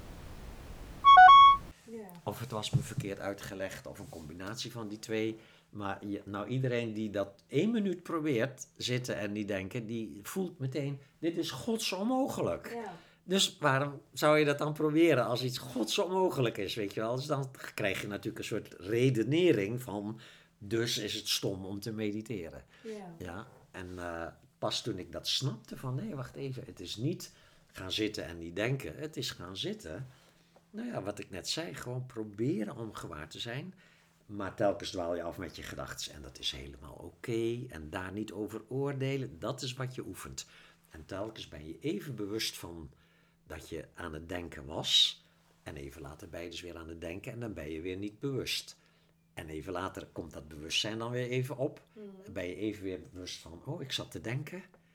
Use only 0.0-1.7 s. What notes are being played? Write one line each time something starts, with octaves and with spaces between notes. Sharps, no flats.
C#6
F#5
C#6